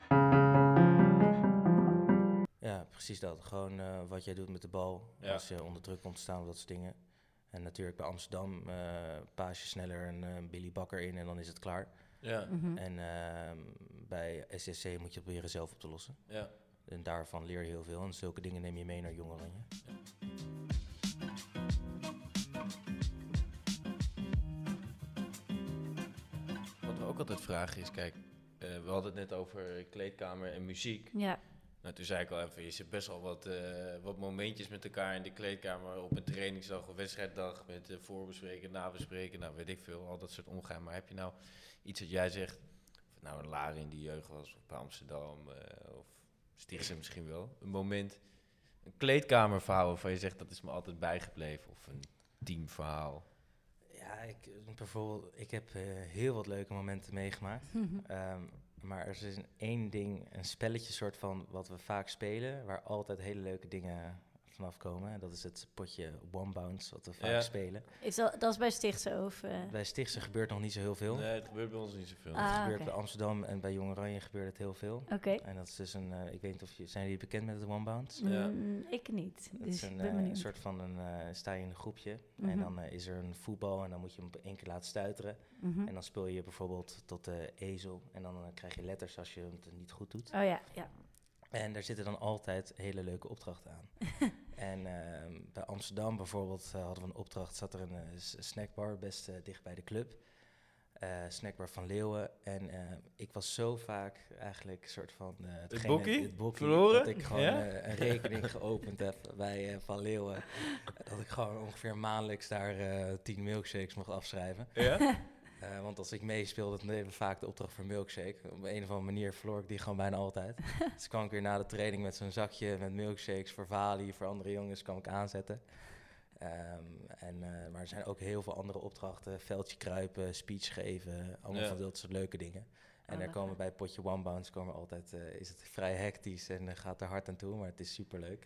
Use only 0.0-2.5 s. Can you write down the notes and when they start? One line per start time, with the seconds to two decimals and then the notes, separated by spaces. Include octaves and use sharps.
0.11 C#3
0.32 C#3
0.54 C#3
0.76 F3
0.99 G3
1.20 G#3
1.43 G3
1.66 F3
1.78 G3
1.88 F3
2.09 G3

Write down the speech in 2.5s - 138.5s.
Ja, precies dat. Gewoon eh, wat jij doet met de bal. Ja. Als je onder druk komt te staan, dat soort dingen. En natuurlijk bij Amsterdam eh paas je sneller een eh, Billy Bakker in en dan is het klaar. Ja. Mhm. En ehm, bij SSC moet je het proberen zelf op te lossen. ja. En daarvan leer je heel veel. En zulke dingen neem je mee naar Jong Oranje. Wat we ook altijd vragen is, kijk, eh, we hadden het net over kleedkamer en muziek. Ja. Nou, toen zei ik al even, je zit best wel wat, eh, wat momentjes met elkaar in de kleedkamer op een trainingsdag of wedstrijddag met eh, voorbespreken, nabespreken, nou weet ik veel, al dat soort omgaan. Maar heb je nou iets dat jij zegt, of het nou een Laren in die jeugd was, of bij Amsterdam, eh, of Stichtse misschien wel, een moment, een kleedkamerverhaal waarvan je zegt, dat is me altijd bijgebleven, of een teamverhaal. Ja, ik, bijvoorbeeld, ik heb eh, heel wat leuke momenten meegemaakt. Ehm, maar er is een één ding, een spelletje soort van wat we vaak spelen, waar altijd hele leuke dingen vanaf komen. En dat is het potje One Bounce, wat we vaak Ja. spelen. Is dat, dat is bij Stichtse of... eh, Bij Stichtse gebeurt nog niet zo heel veel. Nee, het gebeurt bij ons niet zoveel. Ah. het gebeurt oké. bij Amsterdam en bij Jong Oranje gebeurt het heel veel. Oké. En dat is dus een, eh, ik weet niet of je, zijn jullie bekend met het One Bounce? Ja. Mm, ik niet. Dat Dus is een, ben eh, soort van een, eh, sta je in een groepje Mhm. en dan eh, is er een voetbal en dan moet je hem één keer laten stuiteren. Mhm. En dan speel je bijvoorbeeld tot de ezel en dan krijg je letters als je het niet goed doet. Oh ja, ja. En daar zitten dan altijd hele leuke opdrachten aan. en ehm, bij Amsterdam bijvoorbeeld eh, hadden we een opdracht, zat er een eh, snackbar best eh, dicht bij de club. Eh, snackbar van Leeuwen. En ik was zo vaak eigenlijk een soort van... eh, bokkie? Het bokkie, Verloren? Dat ik gewoon Ja? een rekening geopend heb bij eh, Van Leeuwen. dat ik gewoon ongeveer maandelijks daar eh, tien milkshakes mocht afschrijven. Ja? Eh, want als ik meespeelde, dan deden we vaak de opdracht voor milkshake. Op een of andere manier verloor ik die gewoon bijna altijd. dus kwam ik weer na de training met zo'n zakje met milkshakes voor Vali, voor andere jongens, kwam ik aanzetten. Ehm, en, eh, maar er zijn ook heel veel andere opdrachten. Veldje kruipen, speech geven, allemaal Ja. van dat soort leuke dingen. En Oh, daar komen bij potje one bounce komen altijd, eh, is het vrij hectisch en gaat er hard aan toe, maar het is superleuk.